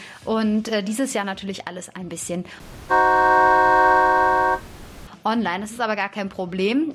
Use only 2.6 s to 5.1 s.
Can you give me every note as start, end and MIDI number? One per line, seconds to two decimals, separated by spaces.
2.90 4.54 63
2.90 4.54 66
2.90 4.54 72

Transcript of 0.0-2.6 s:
Und äh, dieses Jahr natürlich alles ein bisschen